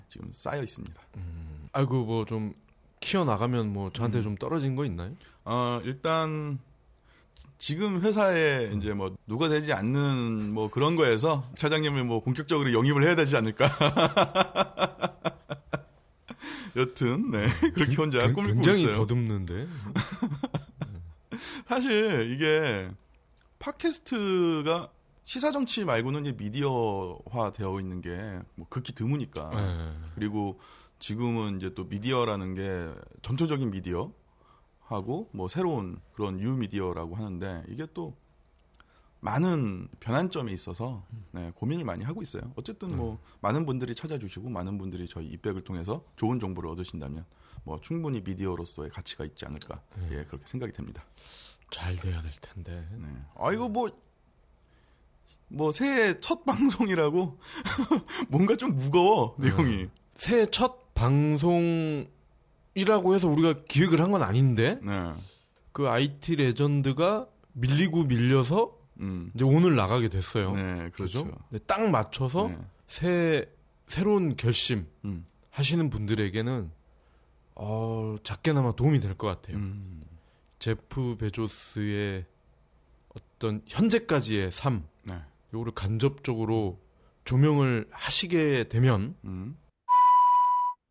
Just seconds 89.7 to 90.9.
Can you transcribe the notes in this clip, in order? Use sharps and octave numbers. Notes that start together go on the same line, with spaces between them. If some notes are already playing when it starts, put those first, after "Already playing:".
B5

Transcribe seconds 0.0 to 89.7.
지금 쌓여 있습니다. 음, 아이고 뭐좀 키워 나가면 뭐 저한테 음. 좀 떨어진 거 있나요? 어 일단 지금 회사에 음. 이제 뭐 누가 되지 않는 뭐 그런 거에서 차장님을 뭐 본격적으로 영입을 해야 되지 않을까. 여튼 네 그렇게 혼자 그, 꾸미고 굉장히 있어요. 더듬는데. 사실 이게 팟캐스트가 시사 정치 말고는 이제 미디어화 되어 있는 게뭐 극히 드무니까. 네. 그리고 지금은 이제 또 미디어라는 게 전통적인 미디어 하고 뭐 새로운 그런 뉴 미디어라고 하는데 이게 또 많은 변환점에 있어서 네, 고민을 많이 하고 있어요. 어쨌든 뭐 음. 많은 분들이 찾아주시고 많은 분들이 저희 이백을 통해서 좋은 정보를 얻으신다면 뭐 충분히 미디어로서의 가치가 있지 않을까 음. 예 그렇게 생각이 됩니다. 잘 돼야 될 텐데. 네. 아 이거 뭐뭐 새해 첫 방송이라고 뭔가 좀 무거워 내용이. 네. 새해 첫 방송이라고 해서 우리가 기획을 한건 아닌데. 네. 그 IT 레전드가 밀리고 밀려서 음. 이제 오늘 나가게 됐어요. 네, 그렇죠. 그렇죠? 딱 맞춰서 네. 새 새로운 결심 음. 하시는 분들에게는 어, 작게나마 도움이 될것 같아요. 음. 제프 베조스의 어떤 현재까지의 삶, 네. 요거를 간접적으로 조명을 하시게 되면 음.